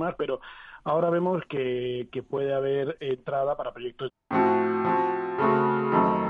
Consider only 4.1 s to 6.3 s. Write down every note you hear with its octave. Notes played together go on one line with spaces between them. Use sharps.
A2 F3 C4 F#4
F3 C4 F#4
C#3 A3 C4 F#4
F2 D#3 F#3 A3 C4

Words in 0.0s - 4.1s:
más, pero ahora vemos que, puede haber entrada para proyectos